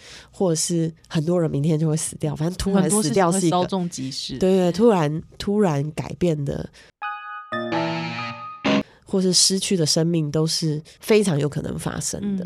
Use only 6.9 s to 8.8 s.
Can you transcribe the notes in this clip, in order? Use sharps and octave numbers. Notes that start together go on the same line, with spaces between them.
G#5 D#6 F#6
A#2 D#5 A6
A#2 E3 D5 E5 G#5 A5
D#6
D#3 F#3 G#3 C#4 G4 B4 D#5